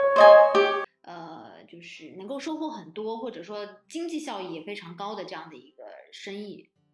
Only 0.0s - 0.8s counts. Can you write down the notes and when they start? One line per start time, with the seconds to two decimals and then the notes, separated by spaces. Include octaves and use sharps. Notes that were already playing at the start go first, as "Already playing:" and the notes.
Already playing: C#5
0.16 C5 D#5 G#5
0.55 G4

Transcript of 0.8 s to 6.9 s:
呃，就是能够收获很多，或者说经济效益也非常高的这样的一个生意。